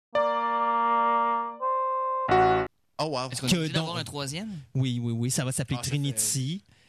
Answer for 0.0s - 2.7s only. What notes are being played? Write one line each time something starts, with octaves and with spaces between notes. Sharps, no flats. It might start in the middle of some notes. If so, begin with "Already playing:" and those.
A#3 D5
C5
A1 F#4 F#5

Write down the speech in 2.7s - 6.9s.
Oh wow. Est-ce qu'on Que a d'avoir un troisième? Oui, oui, oui. Ça va s'appeler Ah, Trinity.